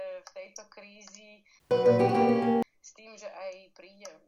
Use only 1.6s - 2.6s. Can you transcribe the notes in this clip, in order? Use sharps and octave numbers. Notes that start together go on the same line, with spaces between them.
F#3 B4
A#2 B4
B3 G4
F#4
A#3 G4
C#4
A#3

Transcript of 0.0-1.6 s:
v tejto krízi,